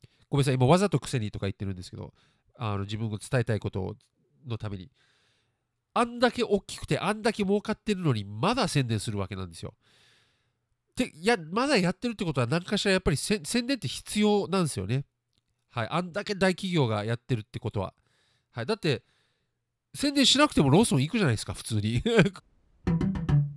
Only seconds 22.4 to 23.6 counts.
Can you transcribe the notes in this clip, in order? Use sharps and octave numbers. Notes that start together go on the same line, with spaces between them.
E3
G3
E3
D3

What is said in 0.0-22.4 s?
ごめんなさい、今わざとくせにとか言ってるんですけど、あの自分が伝えたいことのために。あんだけ大きくて、あんだけ儲かってるのに、まだ宣伝するわけなんですよ。で、いや、まだやってるってことは、何かしらやっぱり宣伝って必要なんですよね。はい。あんだけ大企業がやってるってことは。はい。だって、宣伝しなくてもローソン行くじゃないですか、普通に。